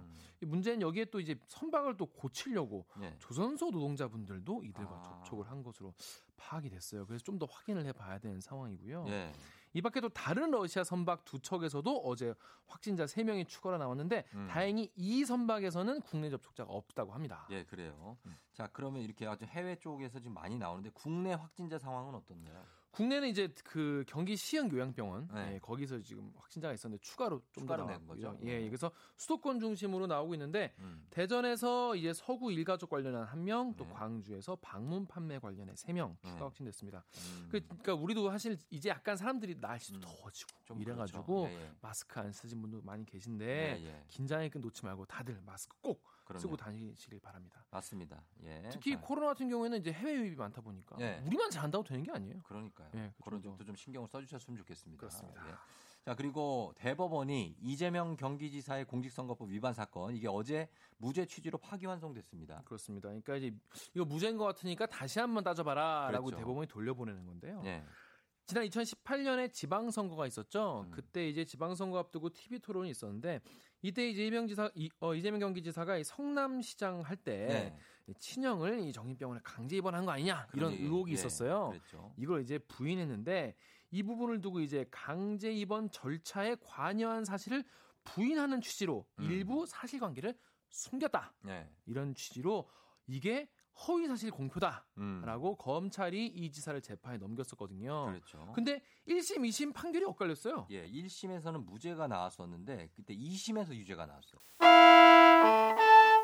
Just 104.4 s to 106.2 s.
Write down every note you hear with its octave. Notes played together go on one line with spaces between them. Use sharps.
E4 F5
A3
A4 A5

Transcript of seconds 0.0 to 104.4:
음, 이 문제는 여기에 또 이제 선박을 또 고치려고 예. 조선소 노동자분들도 이들과 아. 접촉을 한 것으로 파악이 됐어요. 그래서 좀 더 확인을 해 봐야 되는 상황이고요. 예. 이 밖에도 다른 러시아 선박 두 척에서도 어제 확진자 3명이 추가로 나왔는데 음. 다행히 이 선박에서는 국내 접촉자가 없다고 합니다. 예, 그래요. 자, 그러면 이렇게 아주 해외 쪽에서 지금 많이 나오는데 국내 확진자 상황은 어떻나요? 국내는 이제 그 경기 시흥 요양병원 네. 예, 거기서 지금 확진자가 있었는데 추가로 좀더 추가로 낸. 거죠? 예, 그래서 수도권 중심으로 나오고 있는데 음. 대전에서 이제 서구 일가족 관련한 한 명, 또 네. 광주에서 방문 판매 관련해 세 명 추가 네. 확진됐습니다. 음. 그- 그러니까 우리도 사실 이제 약간 사람들이 날씨도 음. 더워지고 좀 이래가지고 그렇죠. 예, 예. 마스크 안 쓰신 분도 많이 계신데 예, 예. 긴장의 끈 놓지 말고 다들 마스크 꼭 그럼요. 쓰고 다니시길 바랍니다. 맞습니다. 예. 특히 자, 코로나 같은 경우에는 이제 해외 유입이 많다 보니까 예. 우리만 잘한다고 되는 게 아니에요. 그러니까요. 예, 그 그런. 점도 좀 신경을 써주셨으면 좋겠습니다. 그렇습니다. 예. 자 그리고 대법원이 이재명 경기지사의 공직선거법 위반 사건 이게 어제 무죄 취지로 파기환송됐습니다. 그렇습니다. 그러니까 이제 이거 무죄인 것 같으니까 다시 한번 따져봐라라고 그렇죠. 대법원이 돌려보내는 건데요. 예. 지난 2018년에 지방선거가 있었죠. 음. 그때 이제 지방선거 앞두고 TV 토론이 있었는데 이때 이제 이재명 지사 이, 어, 이재명 경기지사가 이 성남시장 할때 네. 친형을 이 정신병원에 강제 입원한 거 아니냐 이런 그러니, 의혹이 예, 있었어요. 그랬죠. 이걸 이제 부인했는데 이 부분을 두고 이제 강제 입원 절차에 관여한 사실을 부인하는 취지로 음. 일부 사실관계를 숨겼다 예. 이런 취지로 이게 허위 사실 공표다라고 음. 검찰이 이 지사를 재판에 넘겼었거든요. 그렇죠. 근데 1심, 2심 판결이 엇갈렸어요. 예, 1심에서는 무죄가 나왔었는데 그때 2심에서 유죄가 나왔어요.